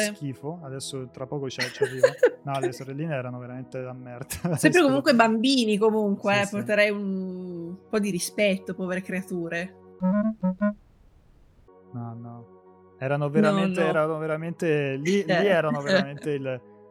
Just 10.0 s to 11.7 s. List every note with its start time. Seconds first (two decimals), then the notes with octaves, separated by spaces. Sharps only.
10.03 F#3
10.12 G#3
10.23 A3
10.43 F#3
10.62 G#3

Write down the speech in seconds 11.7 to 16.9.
No, no. Erano veramente, no, no. erano veramente lì, lì erano veramente il,